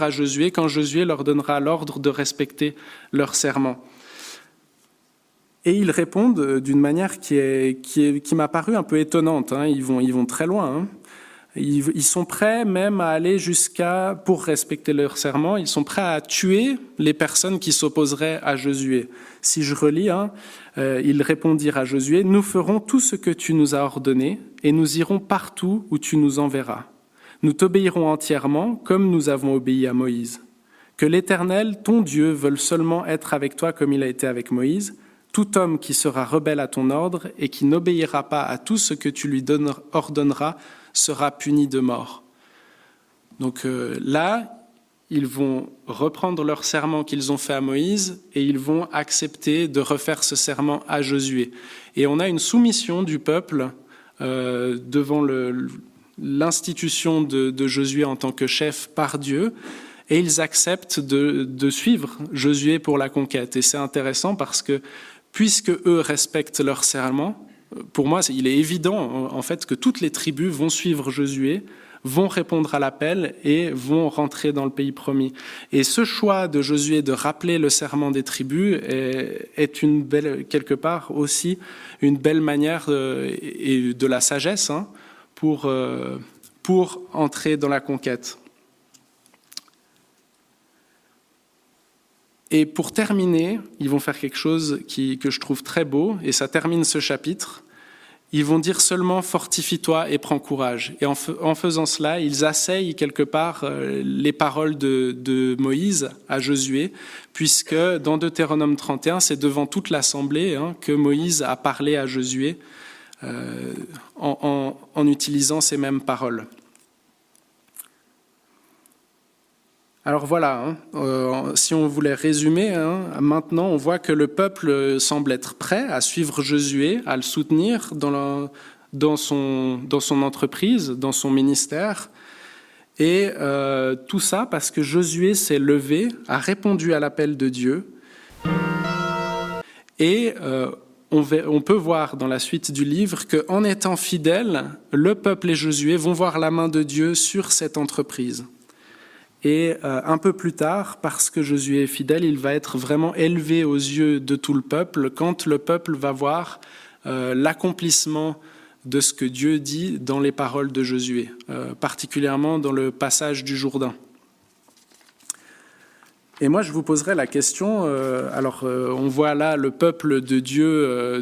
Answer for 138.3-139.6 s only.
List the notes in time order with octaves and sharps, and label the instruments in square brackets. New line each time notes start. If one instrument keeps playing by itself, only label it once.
[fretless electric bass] E3 F#3 [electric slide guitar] D#4 F4 G4 [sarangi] A#4
[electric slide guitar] F3 [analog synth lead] E5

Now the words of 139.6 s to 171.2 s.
Et euh, on, on, peut voir dans la suite du livre qu'en étant fidèle, le peuple et Josué vont voir la main de Dieu sur cette entreprise. Et euh, un peu plus tard, parce que Josué est fidèle, il va être vraiment élevé aux yeux de tout le peuple quand le peuple va voir euh, l'accomplissement de ce que Dieu dit dans les paroles de Josué, euh, particulièrement dans le passage du Jourdain. Et moi, je vous poserai la question, alors on voit là le peuple de Dieu